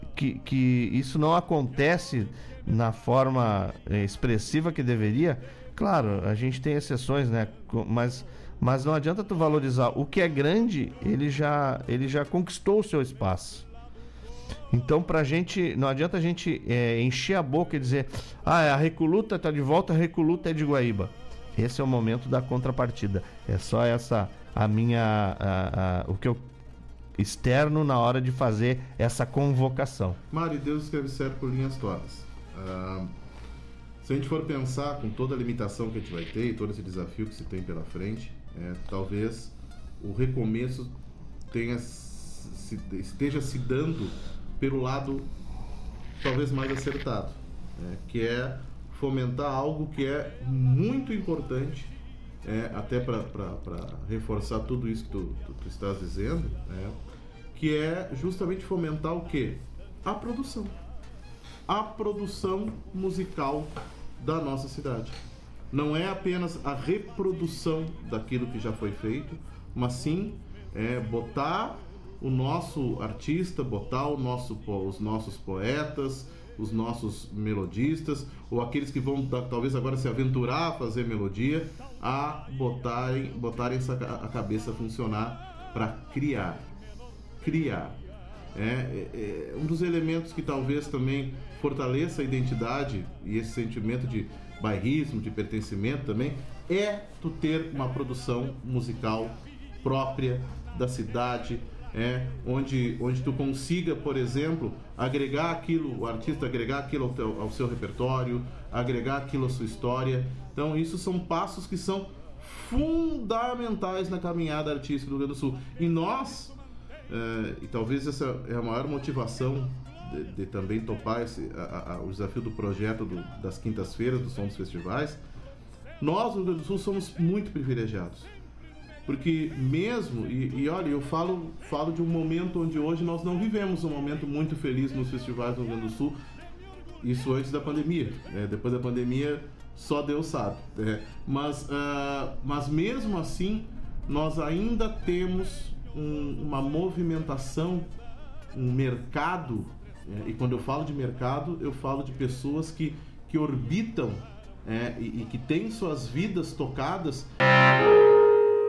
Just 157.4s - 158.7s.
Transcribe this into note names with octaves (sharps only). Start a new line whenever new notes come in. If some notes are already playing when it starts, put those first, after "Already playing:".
Already playing: C3 G3 C4 F4 C5
G#4
A#4